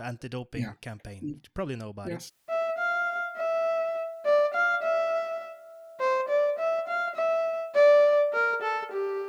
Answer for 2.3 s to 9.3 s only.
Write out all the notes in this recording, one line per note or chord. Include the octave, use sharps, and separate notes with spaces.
E5
F5
E5
D5
F5
E5
C5
D5
E5
F5
E5
D5
A#4
A4
G4